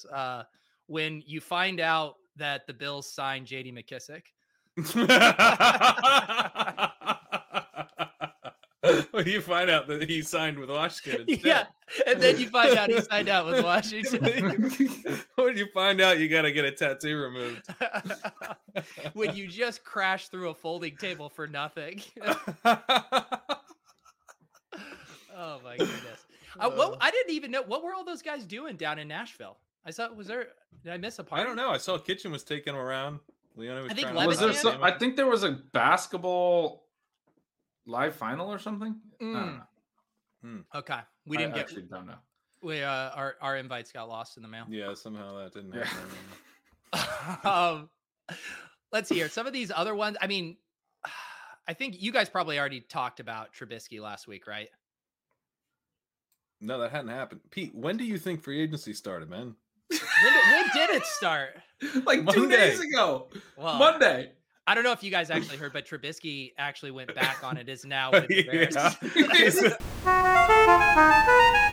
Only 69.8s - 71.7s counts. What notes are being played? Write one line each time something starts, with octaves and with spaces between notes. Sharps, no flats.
F#4
F#4
F5
A4
F4
G#5
D#4
A5
B4
A#5
G#5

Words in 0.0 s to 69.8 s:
Uh, when you find out that the Bills signed JD McKissic, well, you find out that he signed with Washington. Instead. yeah, and then you find out he signed out with Washington. when you find out you got to get a tattoo removed. when you just crash through a folding table for nothing. oh my goodness. I, what, uh. I didn't even know what were all those guys doing down in Nashville. I saw was there did I miss a part? I don't know. I saw Kitchen was taking him around. Leona was I think trying to Was there some, I think there was a basketball live final or something. I don't Mm. Okay, we didn't get actually don't know. we uh our our invites got lost in the mail. Yeah, somehow that didn't happen. um, let's hear some of these other ones. I mean, I think you guys probably already talked about Trubisky last week, right? no, that hadn't happened. Pete, when do you think free agency started, man? When did, when did it start? like two days ago, Well, Monday. I don't know if you guys actually heard, but Trubisky actually went back on it. Is now with the Bears. Yeah. With